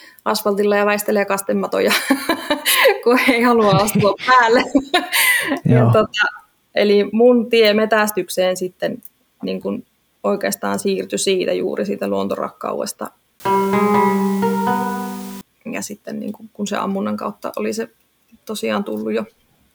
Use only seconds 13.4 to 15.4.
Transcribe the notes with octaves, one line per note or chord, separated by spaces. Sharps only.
G3
G#3
G3
A#4
B3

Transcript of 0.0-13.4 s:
asfaltilla ja väistelee kastematoja, kun ei halua astua päälle. ja tota, eli mun tie metästykseen sitten niin kun oikeastaan siirtyi siitä juuri siitä luontorakkaudesta.